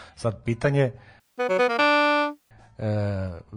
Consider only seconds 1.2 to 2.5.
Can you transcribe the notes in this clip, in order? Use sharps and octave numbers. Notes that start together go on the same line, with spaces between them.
B3
F#3
B3
A#3
D4